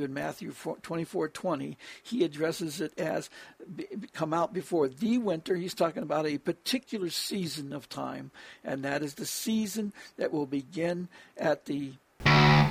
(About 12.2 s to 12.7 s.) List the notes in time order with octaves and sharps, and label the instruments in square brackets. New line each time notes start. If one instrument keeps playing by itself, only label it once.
[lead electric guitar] D2